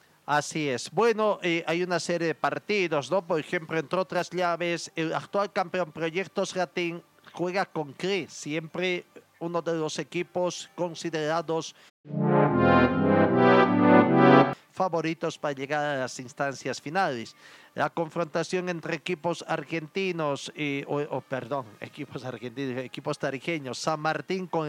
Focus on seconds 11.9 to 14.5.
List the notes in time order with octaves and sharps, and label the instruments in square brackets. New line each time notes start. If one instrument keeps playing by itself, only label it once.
[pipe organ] D3 F3 G#3
E2 B2 G#3 C4 F4
G2 E3 G#3 C4
B2 F#3 B3 E4 G4
A2 F#3 B3 D4
C#3 F#3 B3 E4 G4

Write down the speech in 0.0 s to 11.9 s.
Así es. Bueno, eh, hay una serie de partidos, ¿no? Por ejemplo, entre otras llaves, el actual campeón Proyectos Ratín juega con CRE, siempre uno de los equipos considerados